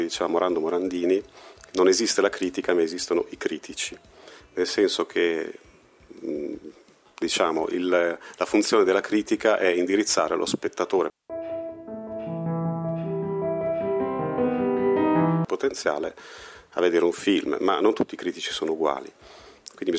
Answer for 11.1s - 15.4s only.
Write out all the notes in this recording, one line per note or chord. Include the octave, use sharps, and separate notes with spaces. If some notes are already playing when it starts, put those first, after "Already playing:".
E4
E4
E4
A3
E4
E3
E3
E3
E4
G3
G3
E4
E4
G3
C4
D#3
B3
G3
G3
D#4
E3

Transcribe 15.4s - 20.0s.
potenziale a vedere un film, ma non tutti i critici sono uguali. Quindi